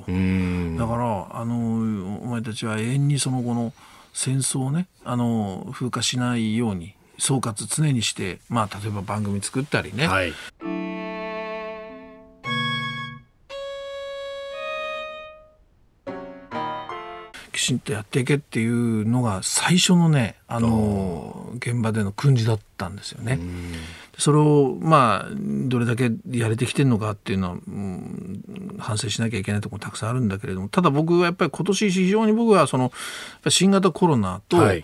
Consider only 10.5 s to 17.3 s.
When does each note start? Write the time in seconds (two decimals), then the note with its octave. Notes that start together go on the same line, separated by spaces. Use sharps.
10.61 F#3 A3 D4 E4
11.89 C4
12.45 B2 D3 A#3 C#6 G#6
13.49 C#5
14.55 D#5
16.07 C3 F#3 C#4
16.52 A#2 D#3 F#3 D#5 B5
16.89 F3 A3 F4 C6